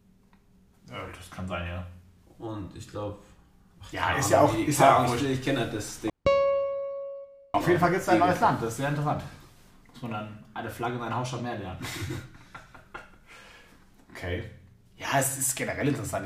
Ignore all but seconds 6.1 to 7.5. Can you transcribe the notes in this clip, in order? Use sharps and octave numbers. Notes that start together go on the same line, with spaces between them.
C#5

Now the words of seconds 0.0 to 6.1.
Ja, das kann sein, ja. Und ich glaube. Ja, ist ja auch- ist ja auch ich, kenne halt das Ding.